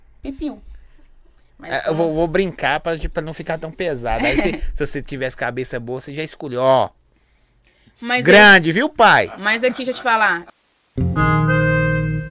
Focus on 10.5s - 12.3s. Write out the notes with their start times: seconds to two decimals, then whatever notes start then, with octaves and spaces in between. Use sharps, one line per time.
10.98 F2 C3
11.17 A#1 D#3 G#3
11.48 C5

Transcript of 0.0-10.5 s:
pipiu. Mas É, eu como- vou, vou brincar pra, pra não ficar tão pesado. Aí se, se você tivesse cabeça boa, você já escolheu. Ó, Mas, grande, viu, pai? mas aqui, deixa eu te falar.